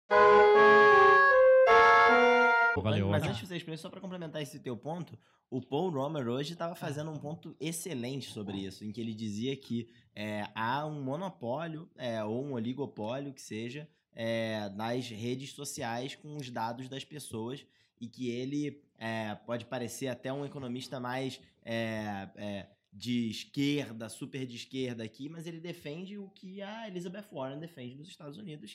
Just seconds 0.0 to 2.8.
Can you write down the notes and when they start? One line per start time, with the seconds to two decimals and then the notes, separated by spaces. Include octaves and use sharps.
0.11 G#3 G#4 B4
0.54 A3 C#5
0.90 G4
1.30 C5
1.67 A4 A#4 C#5 F5
2.09 B3 A#4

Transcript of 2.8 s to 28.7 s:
Paul, valeu, Mas ótimo. antes de você responder, só para complementar esse teu ponto, o Paul Romer hoje estava fazendo um ponto excelente sobre isso, em que ele dizia que é, há um monopólio é, ou um oligopólio, que seja, é, nas redes sociais com os dados das pessoas e que ele é, pode parecer até um economista mais é, é, de esquerda, super de esquerda aqui, mas ele defende o que a Elizabeth Warren defende nos Estados Unidos,